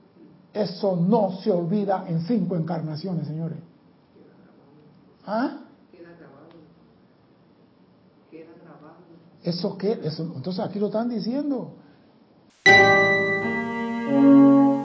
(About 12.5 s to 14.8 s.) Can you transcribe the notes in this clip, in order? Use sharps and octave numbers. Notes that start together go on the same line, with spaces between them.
A1 G3 G#3 G4 B6
A#3
C#3 C#4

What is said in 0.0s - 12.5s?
Eso no se olvida en cinco encarnaciones, señores. ¿Ah? ¿Eso qué? Eso, entonces aquí lo están diciendo.